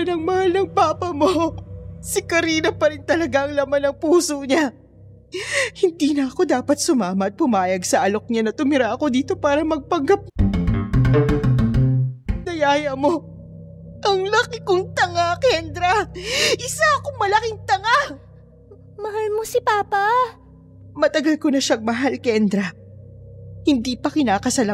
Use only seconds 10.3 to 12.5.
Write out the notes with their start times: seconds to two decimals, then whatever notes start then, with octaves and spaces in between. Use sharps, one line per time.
10.39 G2
10.53 F2
10.67 A2
10.73 G2
10.93 C3
11.05 C3
11.13 D3
11.29 D3
11.43 C3
11.58 A2
11.74 C3
12.29 F3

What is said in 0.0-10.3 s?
rin ang mahal ng papa mo. Si Karina pa rin talaga ang laman ng puso niya. Hindi na ako dapat sumama at pumayag sa alok niya na tumira ako dito para magpanggap